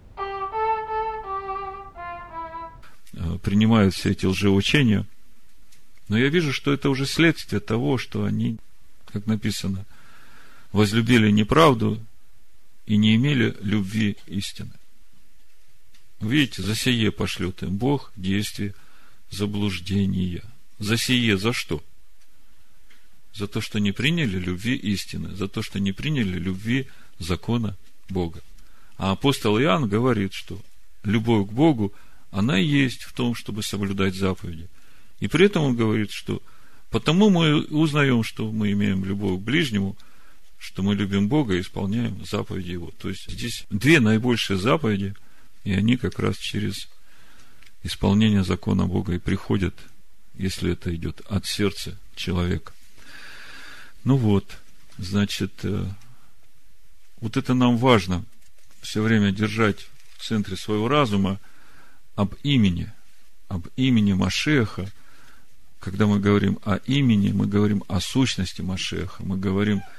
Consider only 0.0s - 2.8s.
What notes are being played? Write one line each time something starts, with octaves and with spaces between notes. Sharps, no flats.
G4
A4
A4
G4
F4
E4